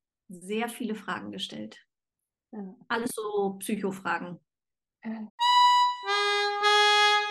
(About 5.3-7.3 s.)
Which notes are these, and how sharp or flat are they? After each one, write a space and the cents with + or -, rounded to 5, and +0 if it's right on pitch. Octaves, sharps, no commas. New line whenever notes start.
B5 -10
G#4 -25
G#4 +5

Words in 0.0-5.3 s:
sehr viele Fragen gestellt. Ja. Alles so Psychofragen. Ja.